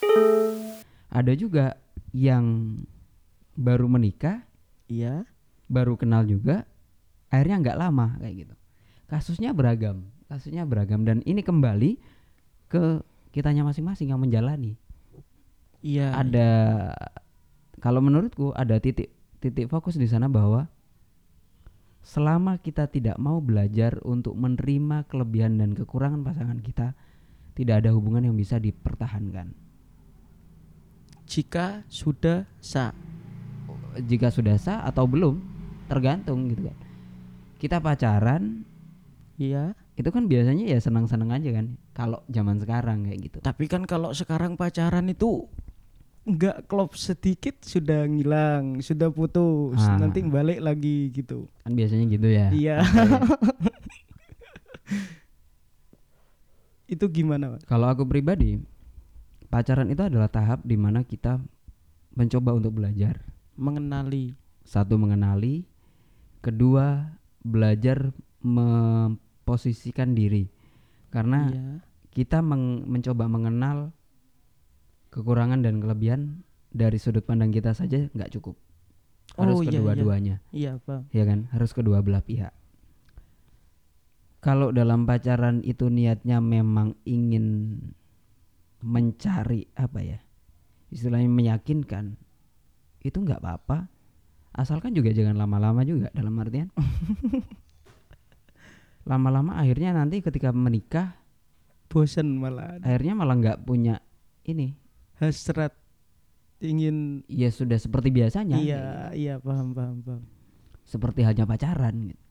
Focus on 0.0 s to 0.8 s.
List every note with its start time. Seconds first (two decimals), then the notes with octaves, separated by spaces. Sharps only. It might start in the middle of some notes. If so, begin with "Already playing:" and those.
0.03 G#4
0.09 A4
0.16 A3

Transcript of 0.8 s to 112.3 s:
ada juga yang baru menikah Iya. baru kenal juga akhirnya nggak lama kayak gitu kasusnya beragam kasusnya beragam dan ini kembali ke kitanya masing-masing yang menjalani Iya. ada kalau menurutku ada titik titik fokus di sana bahwa selama kita tidak mau belajar untuk menerima kelebihan dan kekurangan pasangan kita tidak ada hubungan yang bisa dipertahankan Jika sudah sah. jika sudah sah atau belum tergantung gitu kan kita pacaran Iya. itu kan biasanya ya senang-senang aja kan kalau zaman sekarang kayak gitu Tapi kan kalau sekarang pacaran itu nggak klop sedikit sudah ngilang, sudah putus, Ah. nanti balik lagi gitu. kan biasanya gitu ya Iya. itu gimana, Pak? kalau aku pribadi pacaran itu adalah tahap di mana kita mencoba untuk belajar Mengenali. satu mengenali kedua belajar memposisikan diri karena Iya. kita meng- mencoba mengenal kekurangan dan kelebihan dari sudut pandang kita saja nggak cukup harus Oh, iya, iya. kedua-duanya Iya, Pak. ya kan harus kedua belah pihak kalau dalam pacaran itu niatnya memang ingin mencari apa ya istilahnya meyakinkan itu nggak apa-apa asalkan juga jangan lama-lama juga dalam artian lama-lama akhirnya nanti ketika menikah Bosen malah. akhirnya malah nggak punya ini Hasrat ingin ya sudah seperti biasanya iya, iya, paham, paham, paham. seperti hanya pacaran gitu.